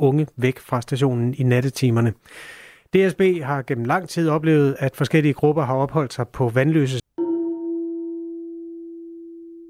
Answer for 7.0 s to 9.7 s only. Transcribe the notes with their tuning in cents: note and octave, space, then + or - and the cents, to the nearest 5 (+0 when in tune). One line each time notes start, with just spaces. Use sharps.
E4 +25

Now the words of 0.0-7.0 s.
unge væk fra stationen i nattetimerne. DSB har gennem lang tid oplevet, at forskellige grupper har opholdt sig på Vandløse